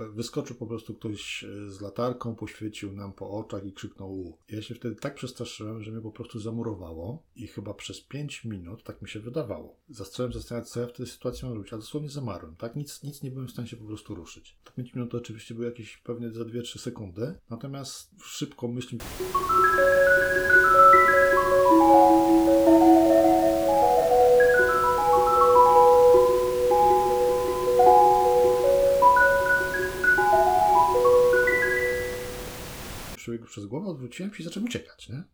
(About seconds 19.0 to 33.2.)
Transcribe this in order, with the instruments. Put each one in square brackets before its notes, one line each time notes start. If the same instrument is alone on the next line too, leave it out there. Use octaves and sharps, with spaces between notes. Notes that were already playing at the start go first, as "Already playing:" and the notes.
[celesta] F#4
C#6
F#4
E6
F#4
G#6
C#5 G#6
C#5 G#6
F#6
F#4 G#6
F#4 G#6
F#6
F#4
E6
C#5 E6
F#4 B6
G#6
C#5
G#6
F#4 C#6
C#5 C#6
B5
E4
G#5
C#5 F#5
E4
E4
C#5
E4 E5
E4 F#5
E5
C#5 E5
E4 F#5
C#5 E5
C#5
G#5
B4 F#5
B4 E5
F#5
B4
F#5
B4 G#6
F#6
F#4
E6
B4
B5
B4 G#5
F#4 C#6
E6
B4 C#6
F#4 B5
G#5
B4 B5
B4
F#4
F#4
B4
F#4 G#5
F#4
B4
F#4
F#4
B4
F#5
F#4 G#5
F#4
B4
F#4
C#5
C#5
C#5 B5
C#5 F#6
F#4
F#6
F#4
G#6
F#4
F#4
F#6
F#4 G#5
F#4 E5
F#5
F#4 G#5
F#4 B5
B4
C#6
B4
F#4 F#6
F#4 B6
G#6
B4 B6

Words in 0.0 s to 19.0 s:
Wyskoczył po prostu ktoś e, z latarką, poświecił nam po oczach i krzyknął u. Ja się wtedy tak przestraszyłem, że mnie po prostu zamurowało i chyba przez 5 minut tak mi się wydawało. Zacząłem zastanawiać, co ja w tej sytuacji mam robić, a dosłownie zamarłem, tak? Nic, nic nie byłem w stanie się po prostu ruszyć. To 5 minut to oczywiście były jakieś pewnie za 2-3 sekundy, natomiast szybko myśli mi